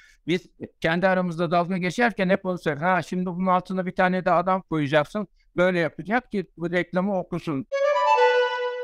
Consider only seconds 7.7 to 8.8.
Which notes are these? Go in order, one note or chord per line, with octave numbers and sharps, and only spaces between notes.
C#5
D5
B5
A5
B4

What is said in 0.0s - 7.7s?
Biz kendi aramızda dalga geçerken hep onu söylüyoruz. Ha şimdi bunun altına bir tane de adam koyacaksın. Böyle yapacak ki bu reklamı okusun.